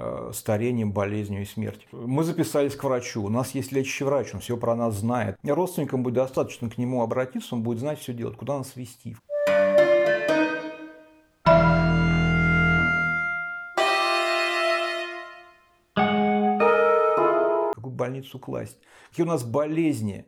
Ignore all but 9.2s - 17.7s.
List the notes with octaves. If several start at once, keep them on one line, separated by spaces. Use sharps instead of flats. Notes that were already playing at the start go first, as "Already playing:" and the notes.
D5
G2
F4
A3
D#4 B4
E1 E3 D5 E5 F5 B5
F4 G4 D#5 E5
G#3 F#5
A4 A#4 D#5 G#5
E4 F4 G#4